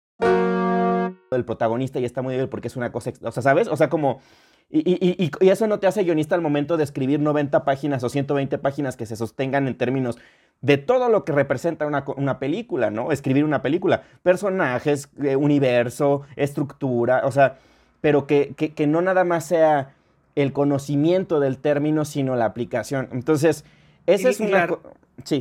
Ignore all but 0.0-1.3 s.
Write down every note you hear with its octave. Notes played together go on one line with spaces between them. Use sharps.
F#3 A#3 F#4 A#4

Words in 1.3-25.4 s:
del protagonista y está muy débil porque es una cosa, o sea, ¿sabes? O sea, como... Y, y, y, eso no te hace guionista al momento de escribir 90 páginas o 120 páginas que se sostengan en términos de todo lo que representa una, una película, ¿no? Escribir una película. Personajes, eh, universo, estructura, o sea, pero que, que, que no nada más sea el conocimiento del término, sino la aplicación. Entonces, esa es una... sí,